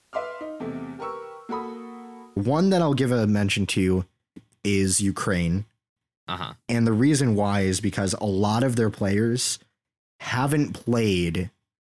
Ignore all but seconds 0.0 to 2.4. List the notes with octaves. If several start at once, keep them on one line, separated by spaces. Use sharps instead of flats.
B4 E5 F5 C6 D6 F6
D#4
E2 C3 A3
G4 A#4 B4 C#6 E6
A#3 F#4 A4 B5 D#6